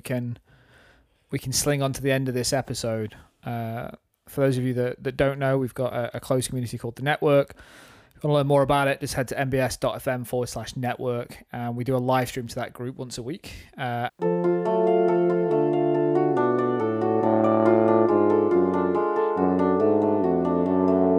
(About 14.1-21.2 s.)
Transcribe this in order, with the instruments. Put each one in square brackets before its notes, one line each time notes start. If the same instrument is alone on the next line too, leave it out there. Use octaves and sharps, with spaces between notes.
[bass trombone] F3 [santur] A4
[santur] F4
[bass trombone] F#3 [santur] A3
[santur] F5
[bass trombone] F3 [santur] A4
[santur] F4
[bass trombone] D3 [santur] A3
[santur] F5
A4
F#4
[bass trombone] B2 [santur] D4
[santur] D5
[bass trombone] A2 [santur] A4
[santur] F#4
[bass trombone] A2 [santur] D4
[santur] D5
F4
D4
[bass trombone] G#2 [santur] G#3
[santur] A4
[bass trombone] F#2 [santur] F4
[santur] D4
G#3
A4
[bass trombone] F#2 [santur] F#4
[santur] D4
[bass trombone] G#2 [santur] A3
[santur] A3
[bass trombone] F2 [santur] F#4
[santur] D4
[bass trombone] F#2 [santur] A3
[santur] A3